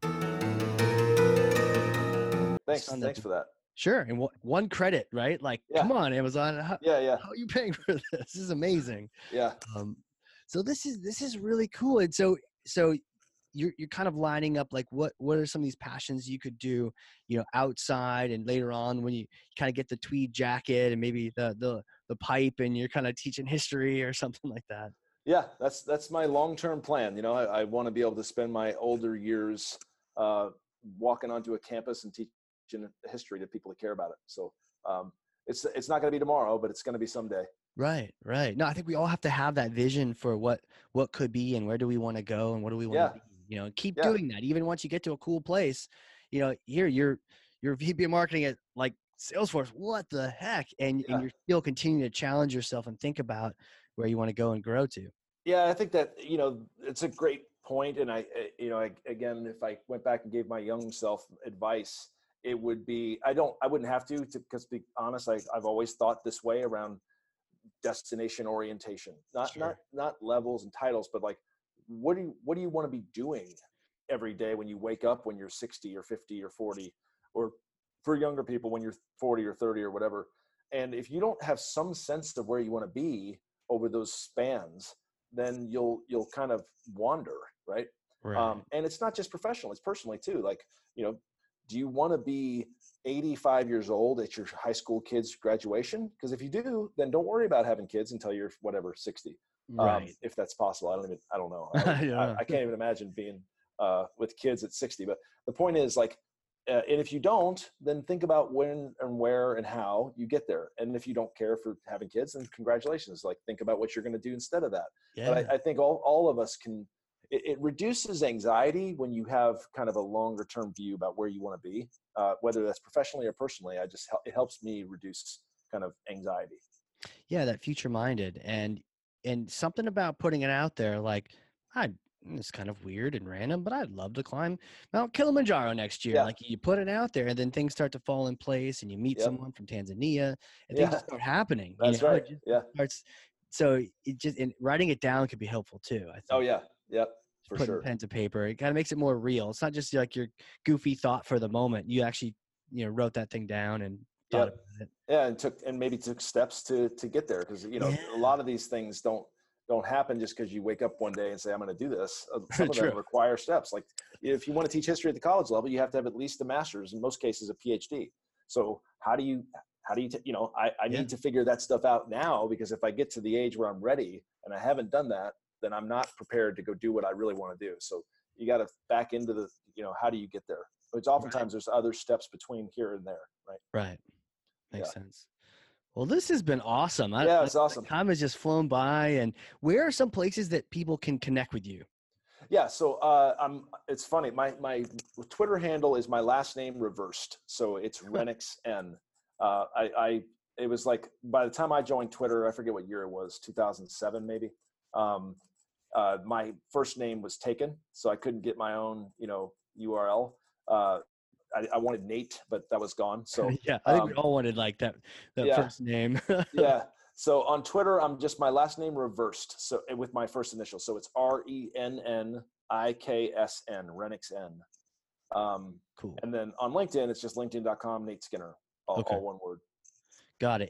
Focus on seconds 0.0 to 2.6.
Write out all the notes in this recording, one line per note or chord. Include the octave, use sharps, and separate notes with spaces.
E2 A4
F#3
A2
A2
A#2 A#4
A#2
F2 B4
F3
A#2 D5 D#5
A#2
F#2 D#5
F#3
F2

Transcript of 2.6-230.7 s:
Thanks, thanks the- for that. Sure, and w- one credit, right? Like, Yeah. come on, Amazon, how, Yeah, yeah, how are you paying for this? This is amazing. yeah. Um, so this is this is really cool. And so so you're you're kind of lining up like what what are some of these passions you could do, you know, outside and later on when you kind of get the tweed jacket and maybe the the the pipe and you're kind of teaching history or something like that. Yeah, that's that's my long term plan. You know, I, I want to be able to spend my older years uh, walking onto a campus and teaching history to people that care about it. So um, it's it's not going to be tomorrow, but it's going to be someday. Right, right. No, I think we all have to have that vision for what what could be and where do we want to go and what do we want Yeah. to be. You know, keep Yeah. doing that. Even once you get to a cool place, you know, here you're you're VP of marketing at like Salesforce. What the heck? And Yeah. and you're still continuing to challenge yourself and think about where you want to go and grow to. Yeah, I think that you know it's a great point, and I, uh, you know, I, again, if I went back and gave my young self advice, it would be I don't, I wouldn't have to, because to be honest, I, I've always thought this way around destination orientation, not Sure. not not levels and titles, but like, what do you what do you want to be doing every day when you wake up when you're 60 or 50 or 40, or for younger people when you're 40 or 30 or whatever, and if you don't have some sense of where you want to be over those spans then you'll you'll kind of wander right Right. um, and it's not just professional it's personally too like you know do you want to be 85 years old at your high school kids graduation? Because if you do then don't worry about having kids until you're whatever 60 um, if that's possible i don't even i don't know. I, Yeah. I, I can't even imagine being uh, with kids at 60 but the point is like uh, and if you don't then think about when and where and how you get there. And if you don't care for having kids then congratulations. Like think about what you're going to do instead of that. Yeah. but I, I think all, all of us can it, it reduces anxiety when you have kind of a longer term view about where you want to be uh, whether that's professionally or personally i just it helps me reduce kind of anxiety. Yeah that future minded and and something about putting it out there like i it's kind of weird and random but i'd love to climb mount kilimanjaro next year Yeah. like you put it out there and then things start to fall in place and you meet Yep. someone from tanzania and things start happening you that's know, right yeah. starts so it just and writing it down could be helpful too i think. oh yeah yep for putting sure pen to paper it kind of makes it more real it's not just like your goofy thought for the moment you actually you know wrote that thing down and thought Yep. about it yeah and took and maybe took steps to to get there because you know Yeah. a lot of these things don't don't happen just because you wake up one day and say i'm going to do this Uh, some of them require steps like if you want to teach history at the college level you have to have at least a master's in most cases a phd so how do you how do you t- you know i, I Yeah. need to figure that stuff out now because if i get to the age where i'm ready and i haven't done that then i'm not prepared to go do what i really want to do so you got to back into the you know how do you get there It's oftentimes there's other steps between here and there right Right. Makes Yeah. sense. Well, this has been awesome. I, Yeah, I- it's awesome. Time has just flown by. And where are some places that people can connect with you? Yeah, so uh, I'm. It's funny. My my Twitter handle is my last name reversed, so it's Renniks N. Uh, I, I it was like by the time I joined Twitter, I forget what year it was, 2007 maybe. Um, uh, my first name was taken, so I couldn't get my own, you know, URL. Uh, I, I wanted Nate, but that was gone. So yeah, I think we um, all wanted like that that yeah. first name. yeah. So on Twitter, I'm just my last name reversed. So eh, with my first initial. So it's R E N N I K S N, Renniks N. Um, cool. and then on LinkedIn, it's just linkedin.com, Nate Skinner, all, Okay. all one word. Got it.